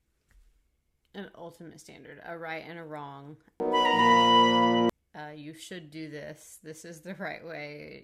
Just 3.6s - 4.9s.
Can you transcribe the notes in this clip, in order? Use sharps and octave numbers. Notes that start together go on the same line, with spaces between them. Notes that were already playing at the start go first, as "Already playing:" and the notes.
Already playing: F#3 B3 D#4 F#4 A#4
B5
A#5
A#2 F3 A#3
B5